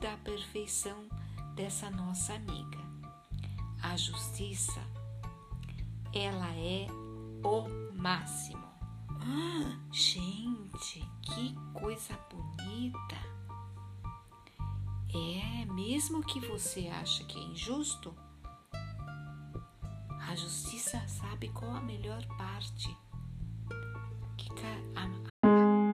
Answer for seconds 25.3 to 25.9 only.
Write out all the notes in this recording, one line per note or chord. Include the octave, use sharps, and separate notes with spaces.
G#3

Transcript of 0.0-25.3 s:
da perfeição dessa nossa amiga. A justiça, ela é o máximo. Ah, gente, que coisa bonita! É, mesmo que você acha que é injusto, a justiça sabe qual a melhor parte, que a,